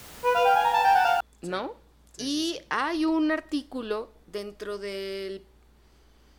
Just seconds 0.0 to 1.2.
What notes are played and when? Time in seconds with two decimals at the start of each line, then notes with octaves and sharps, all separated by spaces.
0.24 B4
0.35 F5
0.45 G5
0.55 G#5
0.64 A#5
0.74 A5
0.84 G5
0.95 F#5
1.05 F5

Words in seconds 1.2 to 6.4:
¿no? y hay un artículo dentro del